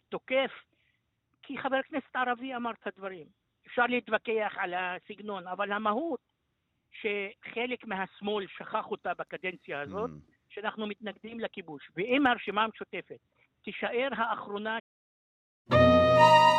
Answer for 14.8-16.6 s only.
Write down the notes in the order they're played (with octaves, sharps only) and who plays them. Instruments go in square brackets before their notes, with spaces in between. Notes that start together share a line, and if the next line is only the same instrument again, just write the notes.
[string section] F2 B2 [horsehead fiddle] D#5
[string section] A#5 B5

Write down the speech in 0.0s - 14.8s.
תוקף, כי חבר כנסת ערבי אמר את הדברים. אפשר להתווכח על הסגנון, אבל המהות שחלק מהשמאל שכח אותה בקדנציה הזאת, Mm. שאנחנו מתנגדים לכיבוש. ואם הרשימה המשותפת תישאר האחרונה